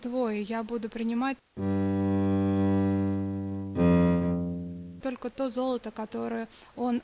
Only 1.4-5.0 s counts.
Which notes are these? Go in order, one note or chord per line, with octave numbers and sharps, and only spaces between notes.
G2
F2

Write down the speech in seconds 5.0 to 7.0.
только то золото, которое он